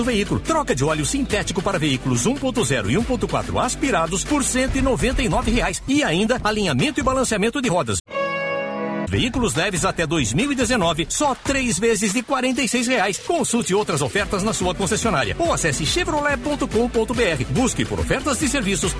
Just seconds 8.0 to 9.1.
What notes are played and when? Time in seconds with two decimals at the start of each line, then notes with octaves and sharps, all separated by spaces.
8.11 C#3 E3 G#3 C#5
8.75 B4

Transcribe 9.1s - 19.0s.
veículos leves até 2019, só três vezes de 46 reais. Consulte outras ofertas na sua concessionária ou acesse chevrolet.com.br. Busque por ofertas de serviços